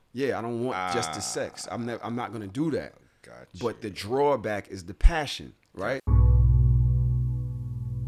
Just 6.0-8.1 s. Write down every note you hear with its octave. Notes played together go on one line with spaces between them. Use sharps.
B1 G#2 B2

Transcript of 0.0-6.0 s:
Yeah, I don't want just the sex. I'm never, I'm not gonna do that. Gotcha. But the drawback is the passion, right?